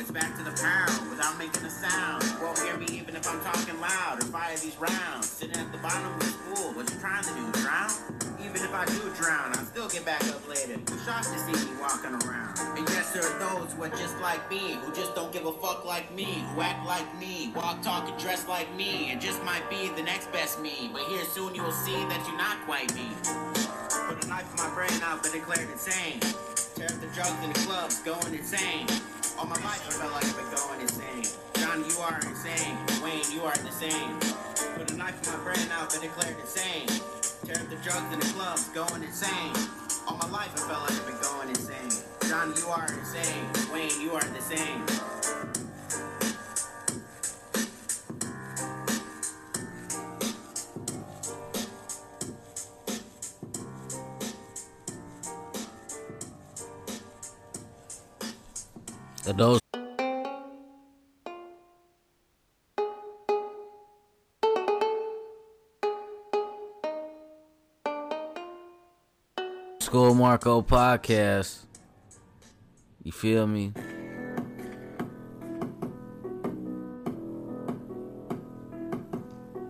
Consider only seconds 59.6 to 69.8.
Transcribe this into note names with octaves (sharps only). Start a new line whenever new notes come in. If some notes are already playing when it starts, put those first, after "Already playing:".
B3
C4
C#4
F4
G#4
G#4
A4
F#4
G#4
A4
G#4
G#4
D#4
D4
D#4
F4
F#4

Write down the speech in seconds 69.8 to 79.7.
School Marco podcast. You feel me?